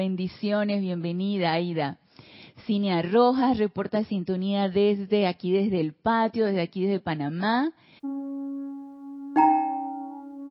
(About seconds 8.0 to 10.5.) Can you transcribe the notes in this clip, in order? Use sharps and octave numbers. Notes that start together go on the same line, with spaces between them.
C#4
D#4 G5 A#5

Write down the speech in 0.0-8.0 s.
Bendiciones, bienvenida, Aida. Cinia Rojas reporta sintonía desde aquí, desde el patio, desde aquí, desde Panamá.